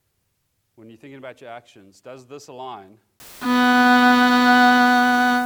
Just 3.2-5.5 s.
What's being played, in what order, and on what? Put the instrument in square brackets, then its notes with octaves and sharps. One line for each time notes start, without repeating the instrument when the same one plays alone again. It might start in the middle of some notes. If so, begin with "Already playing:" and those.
[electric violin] B3 F#5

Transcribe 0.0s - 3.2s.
when you're thinking about your actions, does this align